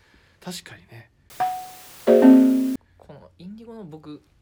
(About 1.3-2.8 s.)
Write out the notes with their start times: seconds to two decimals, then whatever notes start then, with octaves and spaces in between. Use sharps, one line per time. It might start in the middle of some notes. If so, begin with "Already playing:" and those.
1.40 F#5
2.07 A#3 F#4 G#4 C5 D5 E5
2.22 A#3 C4 D#5